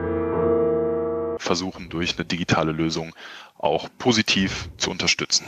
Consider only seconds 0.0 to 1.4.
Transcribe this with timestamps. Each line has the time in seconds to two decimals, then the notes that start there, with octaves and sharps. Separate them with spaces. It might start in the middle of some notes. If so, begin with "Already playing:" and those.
Already playing: F2 E3 A#3
0.33 F2 E3 A#3